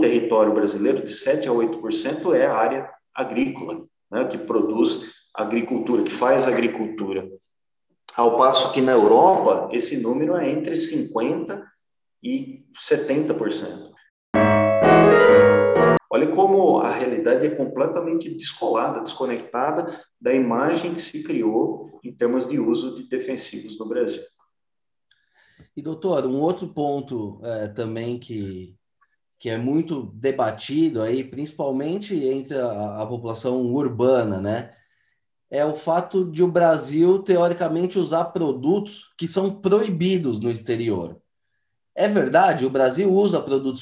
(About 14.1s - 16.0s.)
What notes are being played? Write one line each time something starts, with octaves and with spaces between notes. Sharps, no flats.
G#2 C#5 E5
E3 G#3 D#4 F#4
G#4
A#4
B4
G#2 A#4 C#5
E3 A#3 E4 F#4 A#4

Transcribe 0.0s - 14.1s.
o território brasileiro, de 7 a 8% é a área agrícola, né, que produz agricultura, que faz agricultura. Ao passo que na Europa, esse número é entre 50% e 70%.